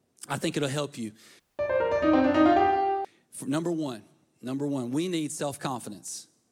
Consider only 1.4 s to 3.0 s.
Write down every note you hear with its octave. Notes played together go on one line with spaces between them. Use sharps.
D5
C5
A#4
D5
D#4
C4
D4
D#4
F4
G4